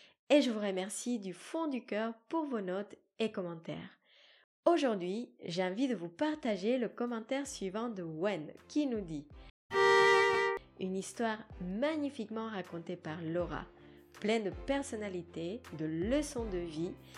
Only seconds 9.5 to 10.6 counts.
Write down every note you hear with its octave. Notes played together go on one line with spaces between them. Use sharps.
G4 A#4